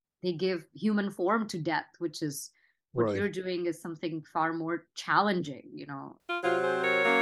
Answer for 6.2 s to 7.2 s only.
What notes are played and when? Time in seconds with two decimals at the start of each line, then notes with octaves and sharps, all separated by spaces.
6.28 F4
6.43 C3 F#3 C4 F4
6.62 G#4 C5
6.82 A#4 C#5
7.04 F#3 A#3 C#4